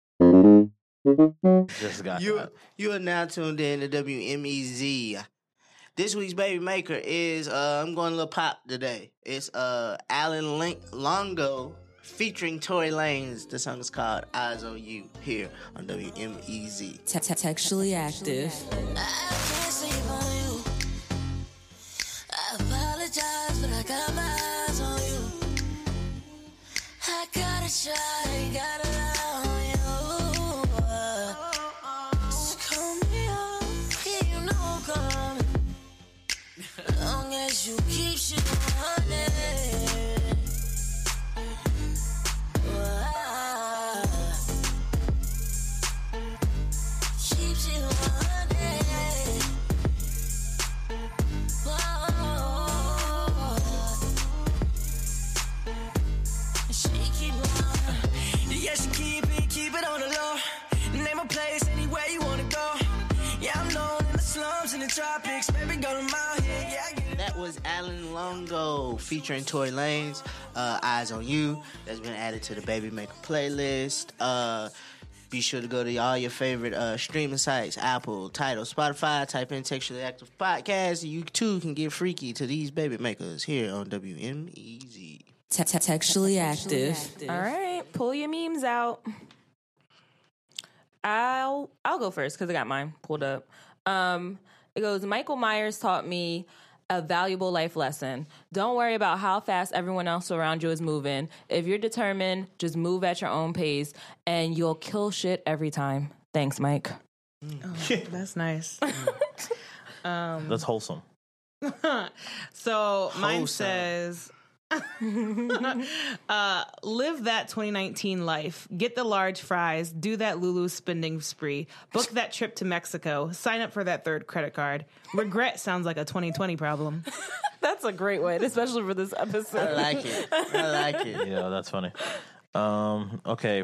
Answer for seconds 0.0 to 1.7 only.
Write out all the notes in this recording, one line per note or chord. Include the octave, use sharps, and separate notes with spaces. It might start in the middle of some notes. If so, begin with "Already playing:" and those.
F2
F#2
G#2
C#3
D#3
F#3